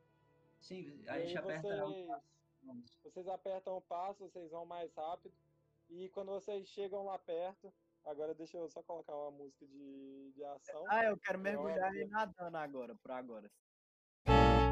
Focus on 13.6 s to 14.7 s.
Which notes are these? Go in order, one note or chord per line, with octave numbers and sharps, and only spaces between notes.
B1 A2 G3 A#3 C#4 A4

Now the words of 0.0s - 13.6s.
Sim, a aí gente aperta. vocês. Vocês apertam o passo, vocês vão mais rápido. E quando vocês chegam lá perto, agora deixa eu só colocar uma música de, de ação. Ah, eu quero mergulhar óbvio. e ir nadando agora, por agora.